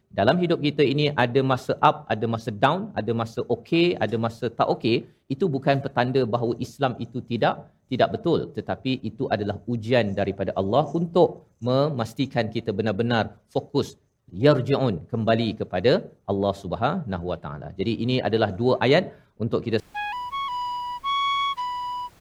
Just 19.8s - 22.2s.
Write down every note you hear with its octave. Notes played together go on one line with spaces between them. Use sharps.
G#5
B5
C#6
B5
C#6
B5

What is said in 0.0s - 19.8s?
Dalam hidup kita ini ada masa up, ada masa down, ada masa okey, ada masa tak okey. Itu bukan petanda bahawa Islam itu tidak tidak betul tetapi itu adalah ujian daripada Allah untuk memastikan kita benar-benar fokus yarji'un kembali kepada Allah Subhanahu Wa Taala. Jadi ini adalah dua ayat untuk kita